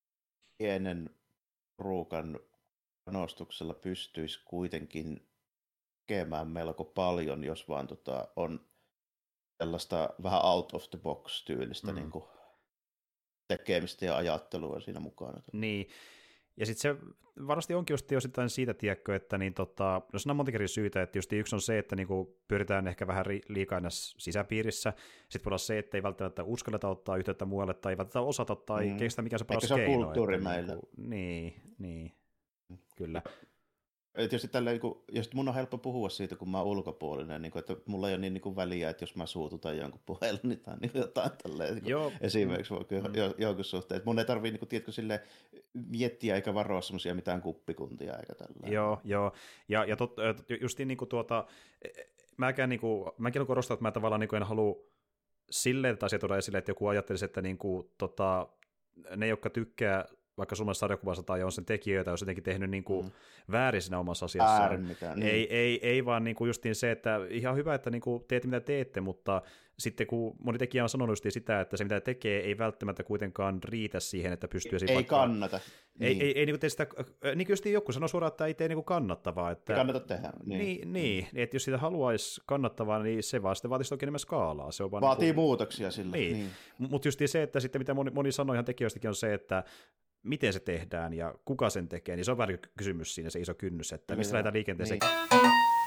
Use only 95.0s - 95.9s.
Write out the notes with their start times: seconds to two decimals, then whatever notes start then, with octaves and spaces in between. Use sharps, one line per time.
95.01 E4
95.31 B3
95.44 A#5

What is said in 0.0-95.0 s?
pienen ruukan panostuksella pystyisi kuitenkin tekemään melko paljon, jos vaan tota, on sellaista vähän out of the box tyylistä Mm. niin kuin, tekemistä ja ajattelua siinä mukana. Niin, ja sitten se varmasti onkin just osittain siitä, tiedätkö, että niin tota, no siinä on monta eri syytä, että just yksi on se, että niinku pyritään ehkä vähän liikaa aina sisäpiirissä, sitten voi olla se, että ei välttämättä uskalleta ottaa yhteyttä muualle, tai ei välttämättä osata, tai Mm. kestä mikä se paras se on keino. kulttuuri että meillä. Niinku, niin, niin, kyllä. tietysti tällä, niin kuin, ja mun on helppo puhua siitä, kun mä oon ulkopuolinen, niin kuin, että mulla ei ole niin, niin kuin väliä, että jos mä suututan jonkun puhelun niin tai niin jotain tälleen, niin Joo. esimerkiksi mm. jonkun suhteen. Mun ei tarvii niin kuin, tiedätkö, sille miettiä eikä varoa semmoisia mitään kuppikuntia eikä tällä. Joo, joo. Ja, ja tot, justiin niin kuin tuota, mäkään, niin kuin, mäkin olen korostanut, että mä tavallaan niin kuin en halua silleen että asia tuoda esille, että joku ajattelisi, että niin kuin, tota, ne, jotka tykkää vaikka suomalaisesta sarjakuvasta tai on sen tekijöitä, jos jotenkin tehnyt niin kuin mm. väärin siinä omassa asiassaan. mitään, niin. ei, ei, ei, vaan niin kuin justiin se, että ihan hyvä, että niin kuin teette mitä teette, mutta sitten kun moni tekijä on sanonut sitä, että se mitä tekee ei välttämättä kuitenkaan riitä siihen, että pystyy... Ei, ei vaikka, kannata. Ei, niin. ei, ei niin tee sitä, niin kuin joku sanoi suoraan, että ei tee niin kuin kannattavaa. Että, ei kannata tehdä. Niin, niin, niin että jos sitä haluaisi kannattavaa, niin se vaan sitten vaatisi toki enemmän skaalaa. Se on vaan Vaatii niin kuin, muutoksia sille. Niin, niin. mutta just se, että sitten mitä moni, moni sanoi ihan tekijöistäkin on se, että miten se tehdään ja kuka sen tekee, niin se on vähän kysymys siinä se iso kynnys, että mistä lähdetään liikenteeseen, niin.